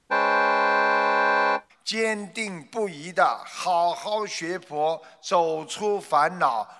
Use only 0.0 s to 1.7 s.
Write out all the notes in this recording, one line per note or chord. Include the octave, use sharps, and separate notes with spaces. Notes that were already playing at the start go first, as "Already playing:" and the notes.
G#3 C#4 B4 C5 G5 A5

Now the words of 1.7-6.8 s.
坚定不移的好好学佛，走出烦恼。